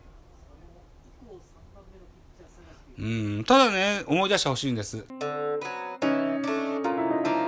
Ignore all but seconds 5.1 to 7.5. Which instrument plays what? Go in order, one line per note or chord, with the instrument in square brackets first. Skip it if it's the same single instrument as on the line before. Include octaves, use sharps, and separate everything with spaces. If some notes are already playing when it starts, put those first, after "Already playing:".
Already playing: [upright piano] C4
[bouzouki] D3
F#3 B3
[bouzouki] E3 [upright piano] C#4 D#4
[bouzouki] A3 D4
[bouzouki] A#2 [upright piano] F4
[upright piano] E4
D#4
[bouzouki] F3 A#3 [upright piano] D4 E4